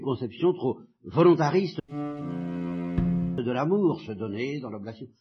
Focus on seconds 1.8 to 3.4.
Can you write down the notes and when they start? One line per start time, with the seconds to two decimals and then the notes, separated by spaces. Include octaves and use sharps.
1.90 D3
2.25 F2
2.98 C#3 F3